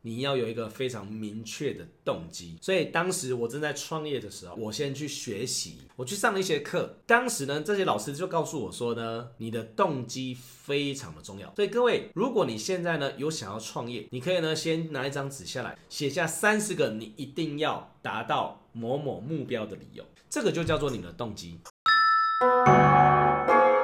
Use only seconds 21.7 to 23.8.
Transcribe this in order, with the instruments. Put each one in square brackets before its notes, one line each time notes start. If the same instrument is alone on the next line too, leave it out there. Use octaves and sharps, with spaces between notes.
[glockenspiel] E6 A6
[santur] B3
[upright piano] G1 D2 [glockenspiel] C#7
[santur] A#3 G#4 C#5 [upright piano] C5